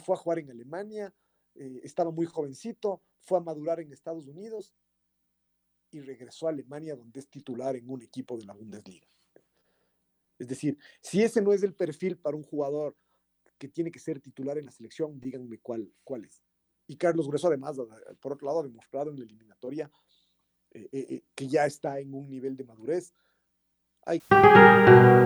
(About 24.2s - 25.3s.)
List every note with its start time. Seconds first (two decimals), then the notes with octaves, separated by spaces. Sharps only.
24.31 G4
24.43 G#4
24.55 G3 A#4
24.87 B2